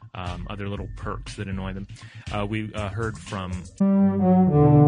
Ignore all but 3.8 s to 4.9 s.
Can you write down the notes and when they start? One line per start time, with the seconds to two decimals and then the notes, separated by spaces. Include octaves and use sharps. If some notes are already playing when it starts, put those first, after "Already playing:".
Already playing: G3
3.95 G2
4.22 F#3
4.51 E2 B2 D3